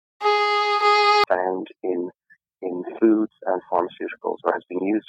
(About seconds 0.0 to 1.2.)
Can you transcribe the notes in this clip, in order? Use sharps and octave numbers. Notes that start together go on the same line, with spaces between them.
G#4
G#4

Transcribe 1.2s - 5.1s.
found in in foods and pharmaceuticals or has been used